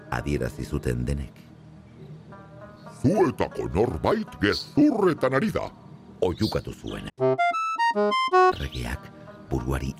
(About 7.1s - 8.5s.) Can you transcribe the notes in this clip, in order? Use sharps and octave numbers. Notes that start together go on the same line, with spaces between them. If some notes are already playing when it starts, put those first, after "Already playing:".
C3
F5
E6
A#5
G#3
C6
F#4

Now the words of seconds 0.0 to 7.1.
adierazi zuten denek. Zuetako norbait gezurretan ari da. Oiukatu zuen